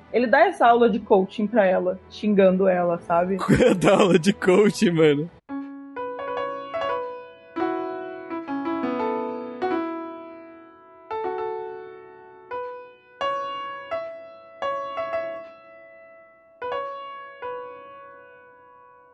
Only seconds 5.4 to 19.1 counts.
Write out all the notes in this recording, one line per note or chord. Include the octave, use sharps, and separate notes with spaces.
C#4
B4
C#5
B4
C#5
E5
C#5
B4
E4
F#4
E4
C#4
E4
B3
A4
F#4
E4
A4
F#4
A4
B4
C#5
E5
C#5
E5
E5
B4
C#5
B4